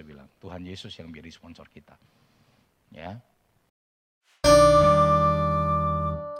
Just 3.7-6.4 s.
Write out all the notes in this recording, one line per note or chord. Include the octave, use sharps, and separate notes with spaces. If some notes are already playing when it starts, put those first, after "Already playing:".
B1 D#3 D4 D6
E2 D#3 G3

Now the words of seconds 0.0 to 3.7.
bilang. Tuhan Yesus yang menjadi sponsor kita. Ya.